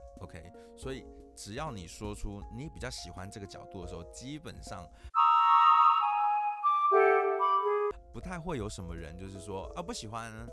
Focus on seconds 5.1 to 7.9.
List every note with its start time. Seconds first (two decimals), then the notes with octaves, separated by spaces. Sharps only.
5.15 A#5 C#6 D#6 E6
6.00 G#5
6.63 D6
6.92 G4 A4 E5 F#5
7.38 B5 D6
7.63 G#4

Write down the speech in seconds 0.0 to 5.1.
，OK，所以只要你说出你比较喜欢这个角度的时候，基本上